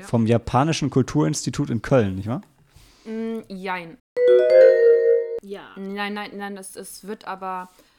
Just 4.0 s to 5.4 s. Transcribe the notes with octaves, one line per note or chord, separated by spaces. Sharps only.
B4
F#4
D#5
C5
A#4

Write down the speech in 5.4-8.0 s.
Ja. Nein, nein, nein, das, es wird aber,